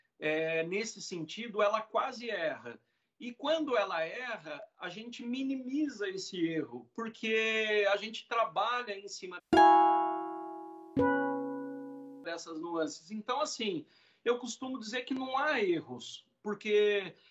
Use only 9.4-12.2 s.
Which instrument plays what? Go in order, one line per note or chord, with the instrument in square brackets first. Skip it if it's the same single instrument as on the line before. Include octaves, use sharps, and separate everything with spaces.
[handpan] E4 F#4 [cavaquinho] F5 G#5
[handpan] C#4 B4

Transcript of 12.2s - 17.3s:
dessas nuances. Então, assim, eu costumo dizer que não há erros, porque